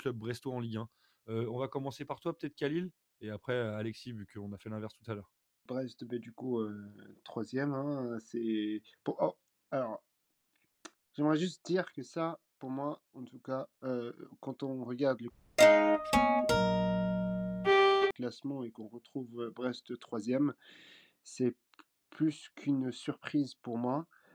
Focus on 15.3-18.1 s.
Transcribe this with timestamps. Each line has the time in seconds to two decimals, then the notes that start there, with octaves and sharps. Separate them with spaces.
15.58 G#3 D#4 D#5 F5
16.13 A#3 B3 C#4
16.49 A#1 F#3 A#4
17.66 G4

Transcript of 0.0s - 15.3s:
club brestois en Ligue 1 euh, on va commencer par toi, peut-être Khalil, et après Alexis, vu qu'on a fait l'inverse tout à l'heure. Brest, ben, du coup, euh, troisième. Hein, c'est. Oh, alors, j'aimerais juste dire que ça, pour moi, en tout cas, euh, quand on regarde le